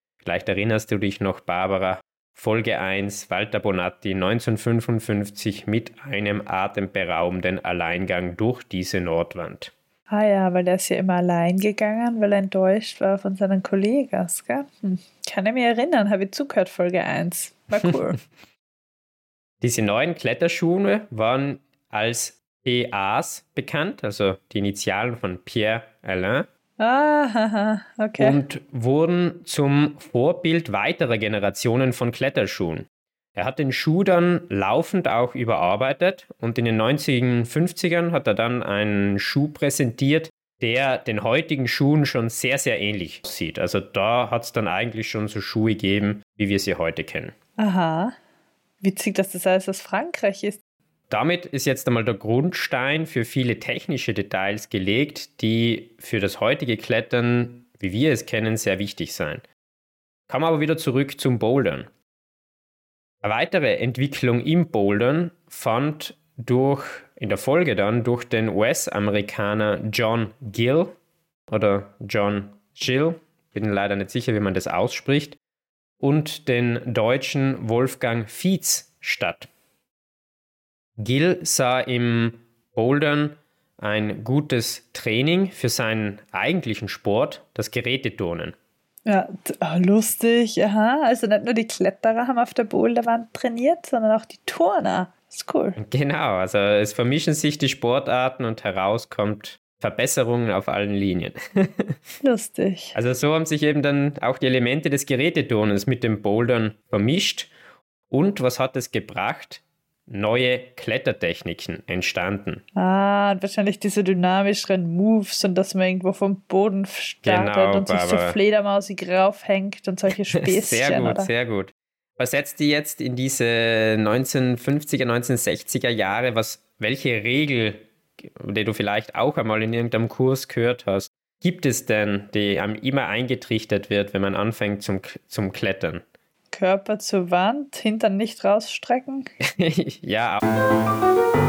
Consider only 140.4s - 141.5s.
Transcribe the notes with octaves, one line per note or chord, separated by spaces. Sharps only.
A2
C5
A2
D6
F#4
A#4
G1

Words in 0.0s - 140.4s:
Vielleicht erinnerst du dich noch, Barbara, Folge 1, Walter Bonatti 1955 mit einem atemberaubenden Alleingang durch diese Nordwand. Ah ja, weil er ist ja immer allein gegangen, weil er enttäuscht war von seinen Kollegen. Gell? Hm. Kann ich mich erinnern, habe ich zugehört, Folge 1. War cool. Diese neuen Kletterschuhe waren als EAs bekannt, also die Initialen von Pierre Alain. Ah, okay. Und wurden zum Vorbild weiterer Generationen von Kletterschuhen. Er hat den Schuh dann laufend auch überarbeitet und in den 90er, 50ern hat er dann einen Schuh präsentiert, der den heutigen Schuhen schon sehr, sehr ähnlich sieht. Also da hat es dann eigentlich schon so Schuhe gegeben, wie wir sie heute kennen. Aha. Witzig, dass das alles aus Frankreich ist. Damit ist jetzt einmal der Grundstein für viele technische Details gelegt, die für das heutige Klettern, wie wir es kennen, sehr wichtig sein. Kommen wir aber wieder zurück zum Bouldern. Eine weitere Entwicklung im Bouldern fand durch, in der Folge dann durch den US-Amerikaner John Gill oder John Gill, bin leider nicht sicher, wie man das ausspricht, und den deutschen Wolfgang Fietz statt. Gill sah im Bouldern ein gutes Training für seinen eigentlichen Sport, das Geräteturnen. Ja, ah, lustig, aha. Also nicht nur die Kletterer haben auf der Boulderwand trainiert, sondern auch die Turner. Ist cool. Genau, also es vermischen sich die Sportarten und herauskommt Verbesserungen auf allen Linien. Lustig. Also so haben sich eben dann auch die Elemente des Geräteturnens mit dem Bouldern vermischt. Und was hat es gebracht? Neue Klettertechniken entstanden. Ah, und wahrscheinlich diese dynamischeren Moves und dass man irgendwo vom Boden startet genau, und sich so fledermausig raufhängt und solche Späßchen. sehr gut, oder? sehr gut. Versetzt die jetzt in diese 1950er, 1960er Jahre, was, welche Regel, die du vielleicht auch einmal in irgendeinem Kurs gehört hast, gibt es denn, die einem immer eingetrichtert wird, wenn man anfängt zum, zum Klettern? Körper zur Wand, Hintern nicht rausstrecken. ja,